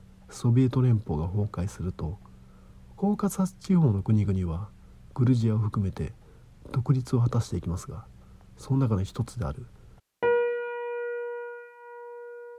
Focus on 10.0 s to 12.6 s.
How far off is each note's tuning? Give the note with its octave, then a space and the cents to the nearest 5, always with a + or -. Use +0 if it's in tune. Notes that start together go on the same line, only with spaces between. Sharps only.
A#4 +45